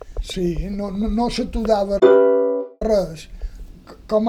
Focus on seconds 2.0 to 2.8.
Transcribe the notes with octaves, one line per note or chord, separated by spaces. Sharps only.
C#4 G4 B4 E5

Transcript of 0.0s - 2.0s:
Sí, no, no, no s'atudava